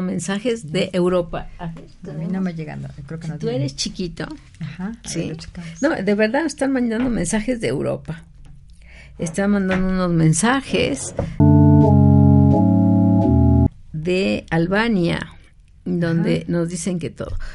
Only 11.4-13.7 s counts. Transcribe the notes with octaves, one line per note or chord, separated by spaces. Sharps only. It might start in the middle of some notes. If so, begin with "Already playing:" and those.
Already playing: F#2 D3 A3 D4
F#2 C#3 G#3 C#4
G#2 F#3 A3 C#4
E2 B2 A3 C#4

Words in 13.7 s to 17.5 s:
de Albania, donde nos dicen que todo.